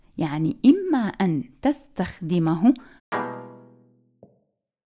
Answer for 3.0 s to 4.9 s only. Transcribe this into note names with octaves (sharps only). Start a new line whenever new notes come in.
B2 E3 G3 G#3 A#3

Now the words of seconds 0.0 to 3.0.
يعني إما أن تستخدمه